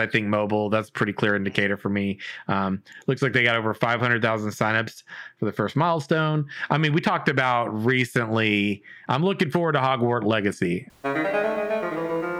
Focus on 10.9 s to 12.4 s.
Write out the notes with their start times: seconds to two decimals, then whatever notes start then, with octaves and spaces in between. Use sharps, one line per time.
11.05 C#3
11.15 D#3
11.24 G3
11.34 G#3
11.44 A3
11.57 G#3
11.70 A3
11.82 F3
11.91 D#3
11.96 E3
12.09 E3
12.22 F3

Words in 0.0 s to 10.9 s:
I think mobile. That's a pretty clear indicator for me. Um, looks like they got over 500,000 signups for the first milestone. I mean, we talked about recently. I'm looking forward to Hogwarts Legacy.